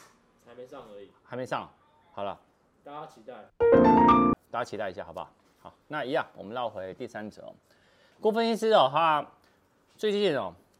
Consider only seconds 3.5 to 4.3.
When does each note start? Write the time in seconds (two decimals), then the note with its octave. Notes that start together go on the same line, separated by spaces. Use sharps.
3.60 A#4
3.72 D2 C3 F3 A#3 C5
3.84 A5
3.97 A#5
4.08 D6